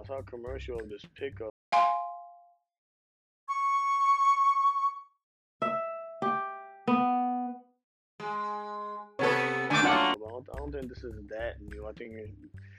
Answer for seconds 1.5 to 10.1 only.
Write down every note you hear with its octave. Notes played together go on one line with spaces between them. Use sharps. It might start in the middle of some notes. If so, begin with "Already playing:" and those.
F5 G#5 C6
C#6
E5
G4
B3
G#3
C3 B3 A4 B4 C#5
D3 A3 D4 G#5 D6
F#3 A3 A#3 D4 F4 F#5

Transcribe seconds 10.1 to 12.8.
I don't, I don't think this is that new. I think, it,